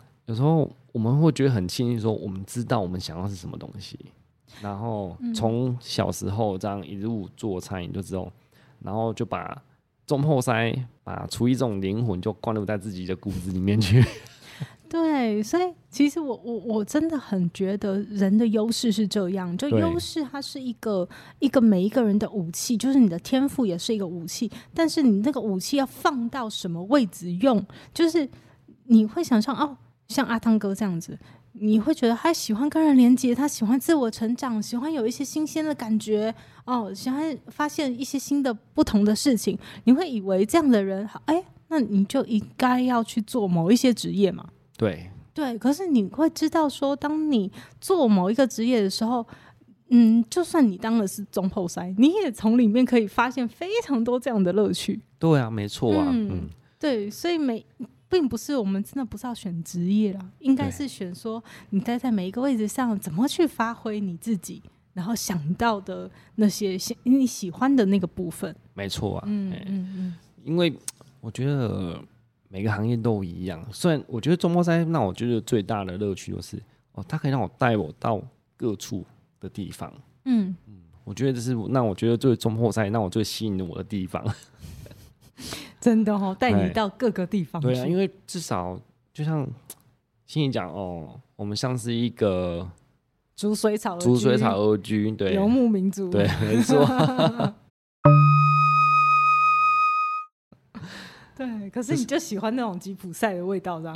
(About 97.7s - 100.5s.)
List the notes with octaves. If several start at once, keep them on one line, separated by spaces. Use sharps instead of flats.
D3 D#6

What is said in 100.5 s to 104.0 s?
对，可是你就喜欢那种吉普赛的味道，这样。